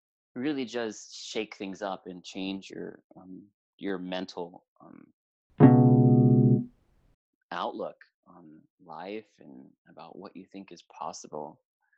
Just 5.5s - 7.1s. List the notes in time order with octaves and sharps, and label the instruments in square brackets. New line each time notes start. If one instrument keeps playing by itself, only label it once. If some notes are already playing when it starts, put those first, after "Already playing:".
[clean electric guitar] C#2 B2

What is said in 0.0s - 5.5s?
really just shake things up and change your um, your mental um,